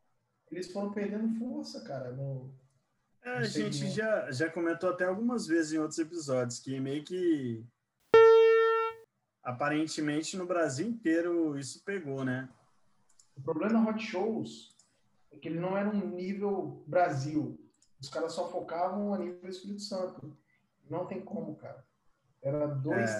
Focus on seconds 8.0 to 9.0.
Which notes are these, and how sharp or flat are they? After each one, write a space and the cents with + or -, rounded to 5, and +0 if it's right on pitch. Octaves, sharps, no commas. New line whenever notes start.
A4 +40